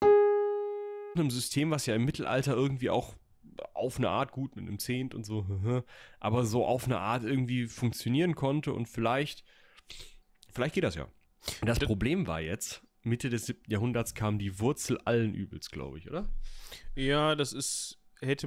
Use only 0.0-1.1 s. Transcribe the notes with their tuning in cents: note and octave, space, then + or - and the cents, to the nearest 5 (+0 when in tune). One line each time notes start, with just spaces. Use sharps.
G#4 -15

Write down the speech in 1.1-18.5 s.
einem System, was ja im Mittelalter irgendwie auch auf eine Art gut mit einem Zehnt und so, aber so auf eine Art irgendwie funktionieren konnte und vielleicht, vielleicht geht das ja. Das Problem war jetzt, Mitte des 7. Jahrhunderts kam die Wurzel allen Übels, glaube ich, oder? Ja, das ist, hätte